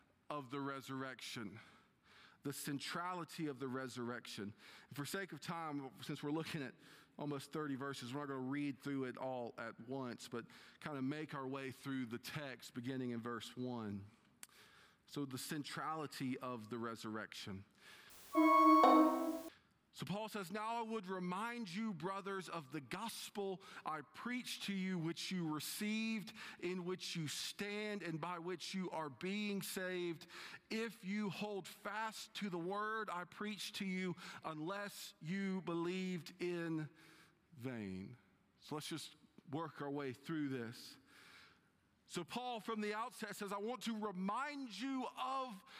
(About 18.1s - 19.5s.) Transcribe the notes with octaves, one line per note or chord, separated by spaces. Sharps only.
D#4 E4 C#6
C4 F#5